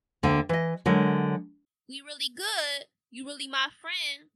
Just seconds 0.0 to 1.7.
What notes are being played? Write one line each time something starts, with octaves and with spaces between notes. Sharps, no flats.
D2 D3 A#3 D5 G5
E3 D#5
D3 F#3 G#3 A#4